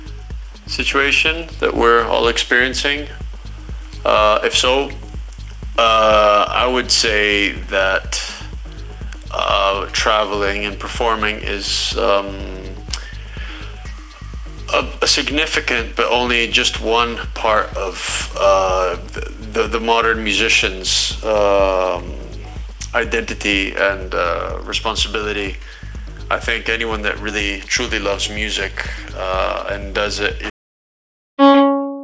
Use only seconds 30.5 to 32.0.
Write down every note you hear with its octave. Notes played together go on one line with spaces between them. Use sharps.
C#4